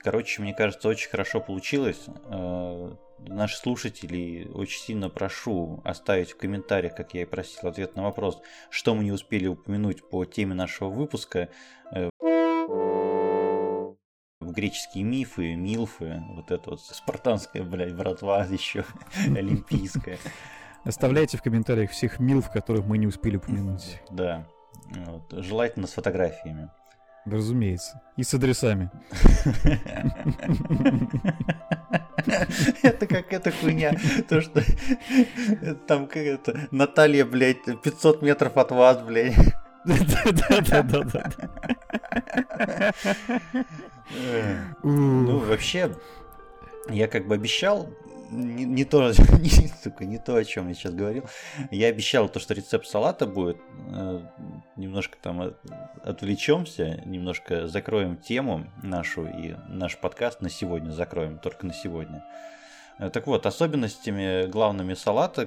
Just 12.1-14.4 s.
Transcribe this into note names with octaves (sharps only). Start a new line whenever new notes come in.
E4 B4
G2 F#3 A4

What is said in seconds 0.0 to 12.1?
короче, мне кажется, очень хорошо получилось. Э, наши слушатели очень сильно прошу оставить в комментариях, как я и просил, ответ на вопрос, что мы не успели упомянуть по теме нашего выпуска, э,